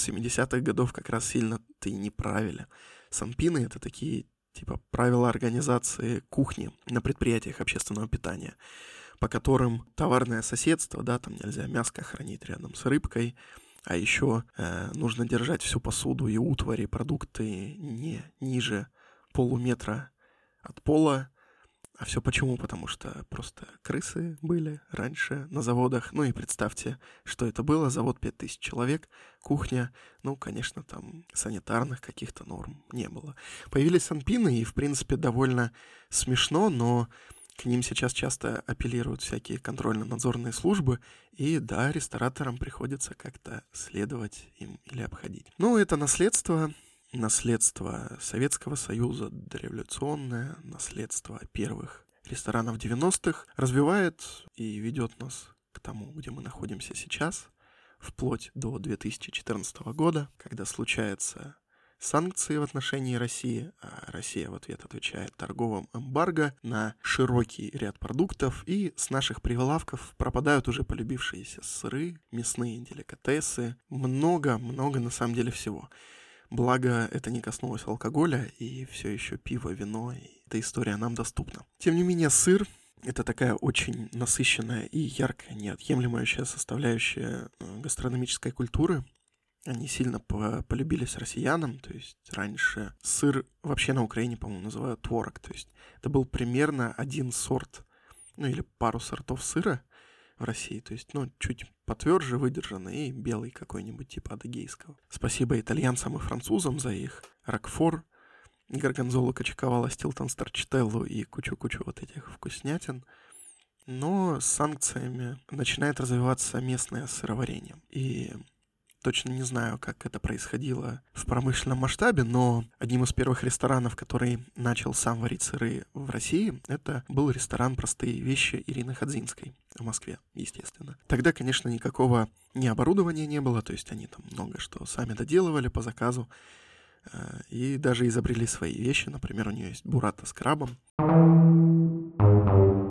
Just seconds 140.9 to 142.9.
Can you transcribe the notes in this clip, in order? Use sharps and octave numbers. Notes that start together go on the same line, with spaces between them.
D#3
E3
G#2
G2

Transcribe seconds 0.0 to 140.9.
с 70-х годов как раз сильно-то и не правили. Санпины— это такие типа правила организации кухни на предприятиях общественного питания, по которым товарное соседство, да, там нельзя мяско хранить рядом с рыбкой, а еще э, нужно держать всю посуду и утвари, продукты не ниже полуметра от пола. А все почему? Потому что просто крысы были раньше на заводах. Ну и представьте, что это было. Завод 5000 человек, кухня. Ну, конечно, там санитарных каких-то норм не было. Появились санпины, и, в принципе, довольно смешно, но к ним сейчас часто апеллируют всякие контрольно-надзорные службы, и да, рестораторам приходится как-то следовать им или обходить. Ну, это наследство, наследство Советского Союза, дореволюционное наследство первых ресторанов 90-х, развивает и ведет нас к тому, где мы находимся сейчас, вплоть до 2014 года, когда случаются санкции в отношении России, а Россия в ответ отвечает торговым эмбарго на широкий ряд продуктов, и с наших прилавков пропадают уже полюбившиеся сыры, мясные деликатесы, много-много на самом деле всего. Благо, это не коснулось алкоголя, и все еще пиво, вино, и эта история нам доступна. Тем не менее, сыр это такая очень насыщенная и яркая, неотъемлемая составляющая э, гастрономической культуры. Они сильно по полюбились россиянам, то есть раньше сыр вообще на Украине, по-моему, называют творог, то есть это был примерно один сорт, ну или пару сортов сыра в России, то есть, ну, чуть потверже выдержанный и белый какой-нибудь типа адыгейского. Спасибо итальянцам и французам за их ракфор, Горгонзолу, Качаковала, Стилтон, Старчителлу и кучу-кучу вот этих вкуснятин. Но с санкциями начинает развиваться местное сыроварение. И точно не знаю, как это происходило в промышленном масштабе, но одним из первых ресторанов, который начал сам варить сыры в России, это был ресторан «Простые вещи» Ирины Ходзинской в Москве, естественно. Тогда, конечно, никакого ни оборудования не было, то есть они там много что сами доделывали по заказу. Э, и даже изобрели свои вещи. Например, у нее есть бурата с крабом